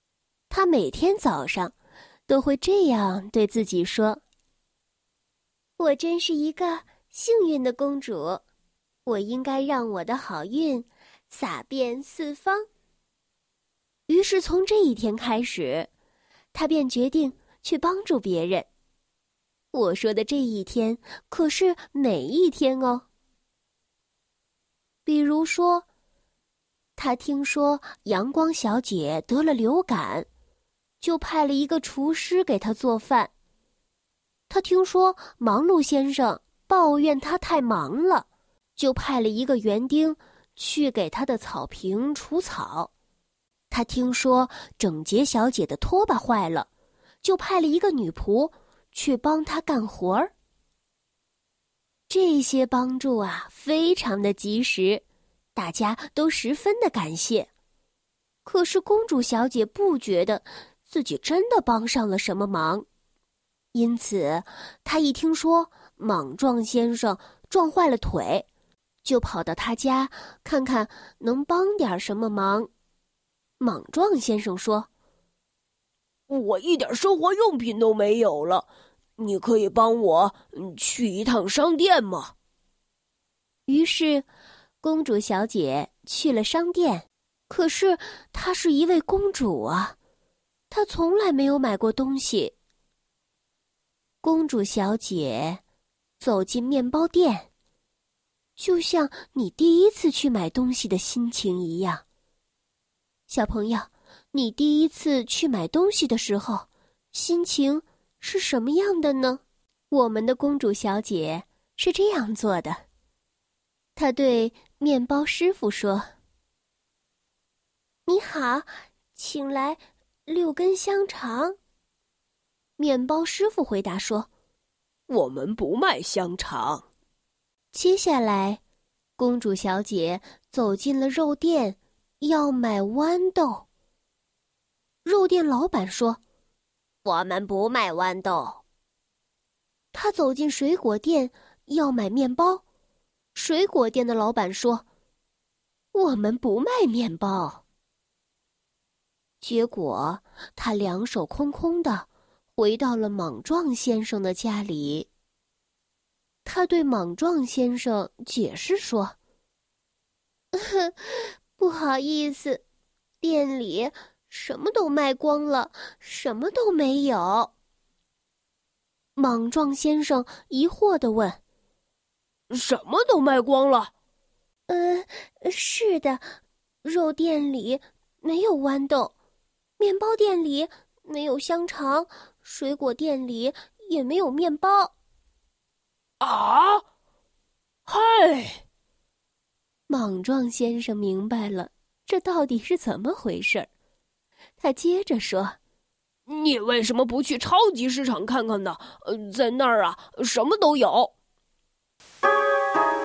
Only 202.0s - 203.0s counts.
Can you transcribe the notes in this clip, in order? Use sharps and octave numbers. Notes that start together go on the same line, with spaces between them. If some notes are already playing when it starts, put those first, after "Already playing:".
G4 G#4 C#5
D#4 E4 G#4